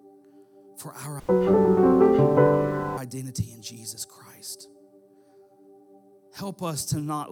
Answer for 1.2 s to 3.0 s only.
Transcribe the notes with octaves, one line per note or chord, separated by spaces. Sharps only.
F#3 B4
G2 G4
A4
F#3
F#4
C4
A3 G4
D3
D3 B4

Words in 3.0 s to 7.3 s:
identity in Jesus Christ. Help us to not